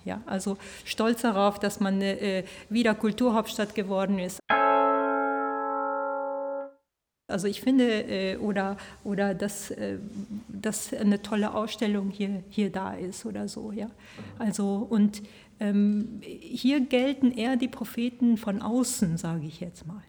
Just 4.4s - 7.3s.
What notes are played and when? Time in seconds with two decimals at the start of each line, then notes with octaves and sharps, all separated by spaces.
4.50 C#4 A4 C5 E5 G#5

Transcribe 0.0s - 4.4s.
Ja, also stolz darauf, dass man äh, wieder Kulturhauptstadt geworden ist.